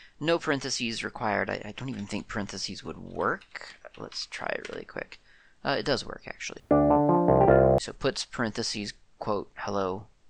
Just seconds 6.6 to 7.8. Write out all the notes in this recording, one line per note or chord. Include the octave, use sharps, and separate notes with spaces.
D2 D4
D3
F3
C2
G4
C2 F4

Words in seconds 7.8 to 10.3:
So puts parentheses quote hello